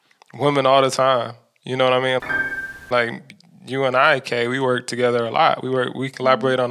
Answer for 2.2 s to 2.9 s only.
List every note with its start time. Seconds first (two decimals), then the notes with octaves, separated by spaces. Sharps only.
2.22 A6
2.26 C#7
2.29 G6